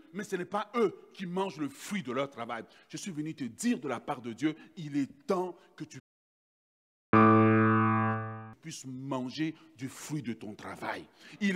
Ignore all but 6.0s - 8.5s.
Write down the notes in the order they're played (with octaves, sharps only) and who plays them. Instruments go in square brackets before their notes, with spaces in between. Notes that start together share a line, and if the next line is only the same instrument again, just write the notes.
[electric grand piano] A2 D6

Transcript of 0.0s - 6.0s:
mais ce n'est pas eux qui mangent le fruit de leur travail. Je suis venu te dire de la part de Dieu, il est temps que tu